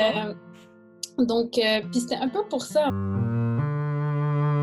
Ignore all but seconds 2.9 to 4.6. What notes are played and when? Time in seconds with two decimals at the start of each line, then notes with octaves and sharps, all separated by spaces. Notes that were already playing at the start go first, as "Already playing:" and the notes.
Already playing: G2
3.15 A#2
3.58 D3